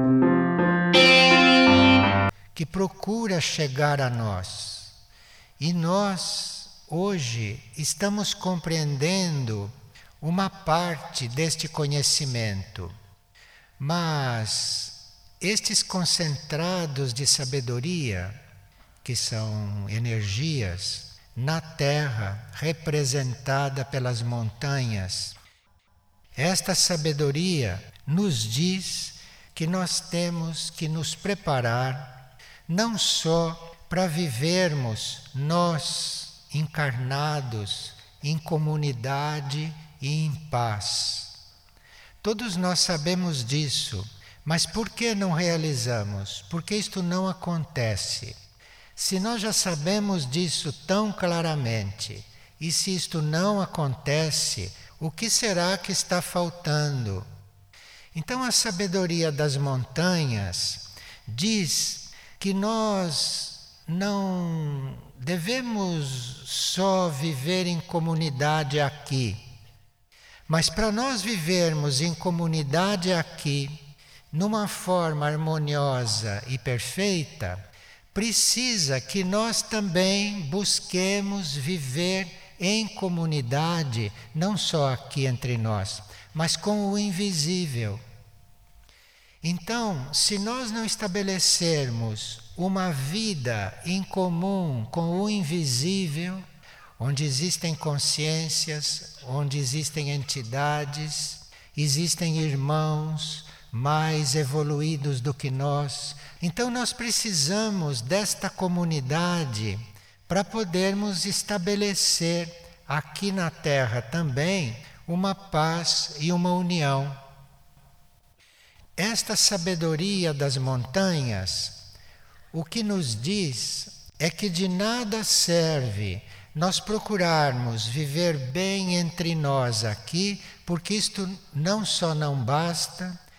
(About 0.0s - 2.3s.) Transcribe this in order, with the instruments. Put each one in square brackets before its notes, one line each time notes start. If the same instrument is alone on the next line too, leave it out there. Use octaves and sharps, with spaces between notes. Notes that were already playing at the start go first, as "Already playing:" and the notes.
Already playing: [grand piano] C3
F3
F3
[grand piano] F3 [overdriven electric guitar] C4
[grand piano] F4
G2
G2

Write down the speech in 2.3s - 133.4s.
que procura chegar a nós. E nós, hoje, estamos compreendendo uma parte deste conhecimento, mas estes concentrados de sabedoria, que são energias, na Terra, representada pelas montanhas, esta sabedoria nos diz que nós temos que nos preparar não só para vivermos nós encarnados em comunidade e em paz. Todos nós sabemos disso mas por que não realizamos? Porque isto não acontece. Se nós já sabemos disso tão claramente, e se isto não acontece, o que será que está faltando? Então, a sabedoria das montanhas diz que nós não devemos só viver em comunidade aqui, mas para nós vivermos em comunidade aqui, numa forma harmoniosa e perfeita, precisa que nós também busquemos viver em comunidade, não só aqui entre nós, mas com o invisível. Então, se nós não estabelecermos uma vida em comum com o invisível, onde existem consciências, onde existem entidades, existem irmãos, mais evoluídos do que nós. Então nós precisamos desta comunidade para podermos estabelecer aqui na Terra também uma paz e uma união. Esta sabedoria das montanhas, o que nos diz é que de nada serve nós procurarmos viver bem entre nós aqui, porque isto não só não basta,